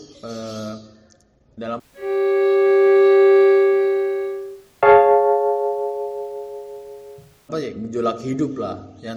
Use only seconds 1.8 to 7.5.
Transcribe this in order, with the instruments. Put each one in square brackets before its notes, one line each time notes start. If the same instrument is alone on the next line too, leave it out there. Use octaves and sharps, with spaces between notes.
[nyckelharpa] G4 C#5
[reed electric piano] G#4 C#5 F5 A5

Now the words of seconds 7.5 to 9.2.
apa ya gejolak hidup lah yang